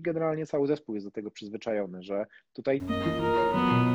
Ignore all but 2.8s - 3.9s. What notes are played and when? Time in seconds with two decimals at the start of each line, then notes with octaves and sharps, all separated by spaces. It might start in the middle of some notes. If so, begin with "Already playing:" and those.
Already playing: F#2
2.88 A#3 D#5
3.05 F3
3.21 F4 A#4
3.37 C#5
3.54 F#3 B3
3.70 B2